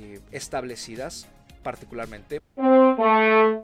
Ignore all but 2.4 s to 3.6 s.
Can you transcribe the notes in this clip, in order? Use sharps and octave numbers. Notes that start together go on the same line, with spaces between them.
C4
A3